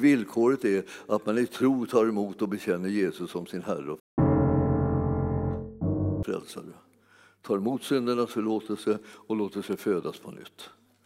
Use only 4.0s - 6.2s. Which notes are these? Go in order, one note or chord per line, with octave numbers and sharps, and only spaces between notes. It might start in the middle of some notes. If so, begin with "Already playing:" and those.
F1 D#2 C#3
G1 F#2 D#3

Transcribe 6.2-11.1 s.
Frälsare. Tar emot syndernas förlåtelse och låter sig födas på nytt.